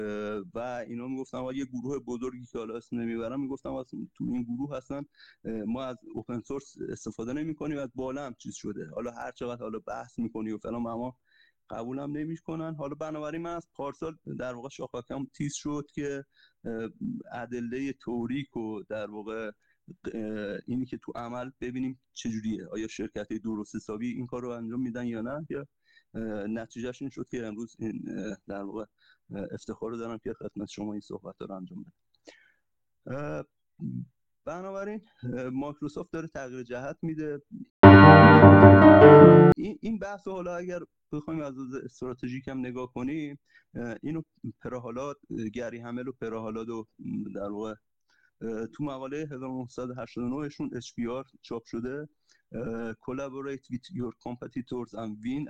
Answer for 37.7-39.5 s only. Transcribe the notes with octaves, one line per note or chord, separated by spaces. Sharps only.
G2
D#3
A#3
G2
G2
D#4
D3
F3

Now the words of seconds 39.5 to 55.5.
این بحث حالا اگر بخوایم از استراتژیک هم نگاه کنیم اینو پراهالات گری همل و پراهالات و در واقع تو مقاله 1989 شون HBR چاپ شده. collaborate with your competitors and win.